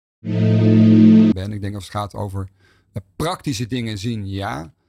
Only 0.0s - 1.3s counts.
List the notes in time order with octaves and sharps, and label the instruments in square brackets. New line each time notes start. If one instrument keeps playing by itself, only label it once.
[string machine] A2 F3 A3 D#4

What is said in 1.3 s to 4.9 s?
ben. Ik denk als het gaat over praktische dingen zien, ja.